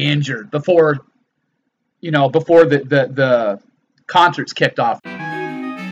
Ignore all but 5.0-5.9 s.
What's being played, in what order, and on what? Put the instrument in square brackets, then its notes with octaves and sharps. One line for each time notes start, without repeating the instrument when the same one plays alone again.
[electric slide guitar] F#2 B3 E4 [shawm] G4
[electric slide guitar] D#3 [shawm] G#5
[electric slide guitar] D#4 [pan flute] F#4
[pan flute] C4
[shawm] D#5
[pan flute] F#3 [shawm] A4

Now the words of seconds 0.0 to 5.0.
injured before, you know, before the, the, the concerts kicked off,